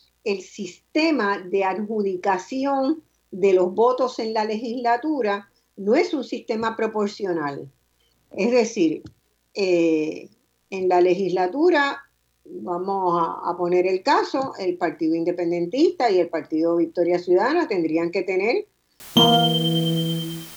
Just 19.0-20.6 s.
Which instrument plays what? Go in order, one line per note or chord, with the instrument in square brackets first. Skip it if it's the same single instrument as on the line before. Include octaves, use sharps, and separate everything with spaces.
[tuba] E3 [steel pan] A#3 [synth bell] G7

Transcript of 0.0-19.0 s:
el sistema de adjudicación de los votos en la legislatura no es un sistema proporcional. Es decir, eh, en la legislatura vamos a, poner el caso, el Partido Independentista y el Partido Victoria Ciudadana tendrían que tener